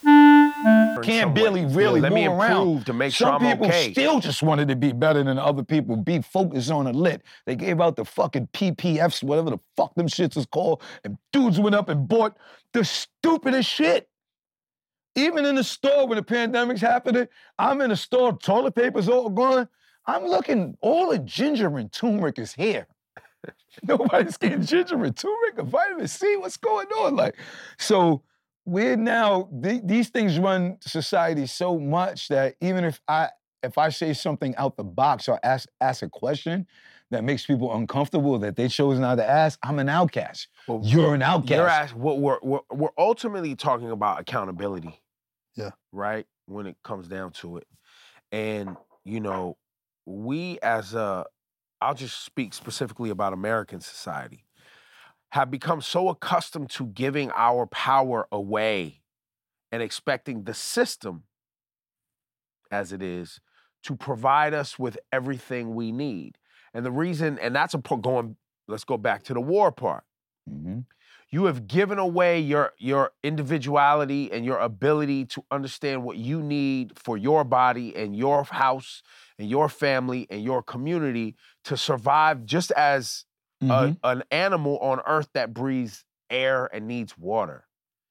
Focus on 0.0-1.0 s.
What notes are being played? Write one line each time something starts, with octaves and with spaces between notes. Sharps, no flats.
D4
A3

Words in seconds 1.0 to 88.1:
you can't barely really Let move me around. improve to make Some sure I'm people okay. still just wanted to be better than other people, be focused on a lit. They gave out the fucking PPFs, whatever the fuck them shits is called, and dudes went up and bought the stupidest shit. Even in the store when the pandemic's happening, I'm in the store, toilet paper's all gone. I'm looking, all the ginger and turmeric is here. Nobody's getting ginger and turmeric or vitamin C. What's going on? Like, so we're now th- these things run society so much that even if I if I say something out the box or ask ask a question that makes people uncomfortable that they chose not to ask, I'm an outcast. Well, You're an outcast. You're ask, what we're, we're we're ultimately talking about accountability. Yeah. Right? When it comes down to it. And, you know, we as a I'll just speak specifically about American society, have become so accustomed to giving our power away and expecting the system, as it is, to provide us with everything we need. And the reason, and that's a going, let's go back to the war part. Mhm. You have given away your your individuality and your ability to understand what you need for your body and your house and your family and your community to survive just as a- Mhm. an animal on earth that breathes air and needs water.